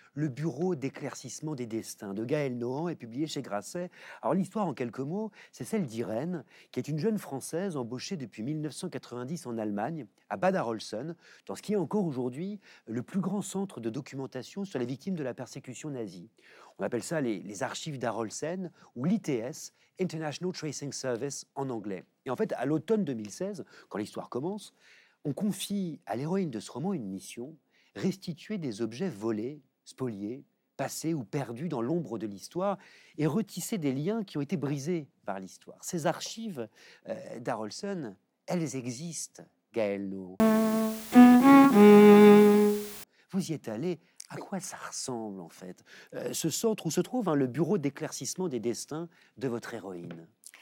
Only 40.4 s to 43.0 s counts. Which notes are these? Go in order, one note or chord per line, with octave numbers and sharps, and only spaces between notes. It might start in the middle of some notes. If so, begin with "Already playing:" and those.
Already playing: A3
B3
C#4
G#3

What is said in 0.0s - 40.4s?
Le Bureau d'éclaircissement des destins de Gaël Nohan est publié chez Grasset. Alors l'histoire en quelques mots, c'est celle d'Irène, qui est une jeune Française embauchée depuis 1990 en Allemagne, à Bad Arolsen, dans ce qui est encore aujourd'hui le plus grand centre de documentation sur les victimes de la persécution nazie. On appelle ça les, les archives d'Arolsen ou l'ITS, International Tracing Service en anglais. Et en fait, à l'automne 2016, quand l'histoire commence, on confie à l'héroïne de ce roman une mission, restituer des objets volés, spoliés, passés ou perdus dans l'ombre de l'histoire et retisser des liens qui ont été brisés par l'histoire. Ces archives euh, elles existent, Gaël